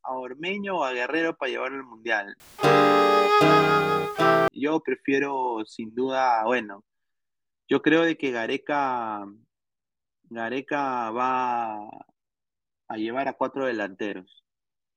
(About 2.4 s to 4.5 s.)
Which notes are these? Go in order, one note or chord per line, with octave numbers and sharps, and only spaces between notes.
D3 G3 A#3 G#4
F#2 D#3 G3 A#3
C3 E3 A3 G4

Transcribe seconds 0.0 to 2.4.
¿A Ormeño o a Guerrero para llevar al Mundial?